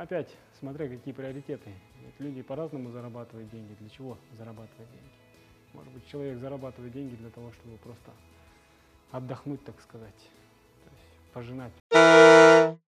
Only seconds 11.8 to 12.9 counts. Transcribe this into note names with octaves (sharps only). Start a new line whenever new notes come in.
E3 A#4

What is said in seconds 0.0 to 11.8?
опять, смотря какие приоритеты. Ведь люди по-разному зарабатывают деньги. Для чего зарабатывать деньги? Может быть, человек зарабатывает деньги для того, чтобы просто отдохнуть, так сказать. То есть пожинать